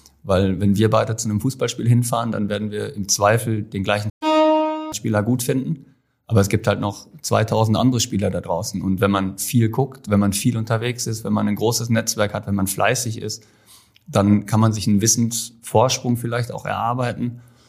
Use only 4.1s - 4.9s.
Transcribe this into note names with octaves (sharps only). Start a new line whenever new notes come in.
D#4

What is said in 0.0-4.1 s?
Weil wenn wir beide zu einem Fußballspiel hinfahren, dann werden wir im Zweifel den gleichen